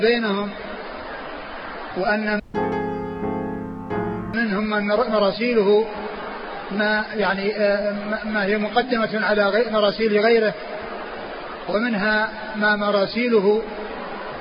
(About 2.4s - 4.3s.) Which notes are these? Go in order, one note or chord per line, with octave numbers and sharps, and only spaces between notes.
G#2 F3 A3 C4 G#4
A4
G#4
G#2 F3 A3 C4
B1 A2 F3 G#3 G#4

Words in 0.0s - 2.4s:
بينهم وأن